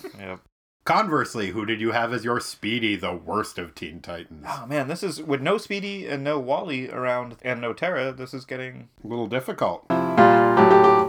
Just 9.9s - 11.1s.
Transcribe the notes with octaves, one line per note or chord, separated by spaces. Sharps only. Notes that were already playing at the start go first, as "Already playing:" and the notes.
Already playing: C3 F3 E4
A#2 G3 F4
A2 F#3 G4
G4
G4